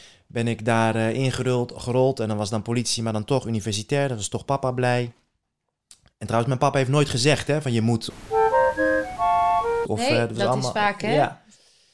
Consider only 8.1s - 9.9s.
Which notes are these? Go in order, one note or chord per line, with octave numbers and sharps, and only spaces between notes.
A4 G5
C5 D5 E5 A#5
D#4 C5 D#5 G#6
F#5
F5 A5 C#6
A#4 G5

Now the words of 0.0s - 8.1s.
Ben ik daar uh, ingerold gerold en dan was dan politie, maar dan toch universitair. Dat was toch papa blij. En trouwens, mijn papa heeft nooit gezegd hè, van je moet.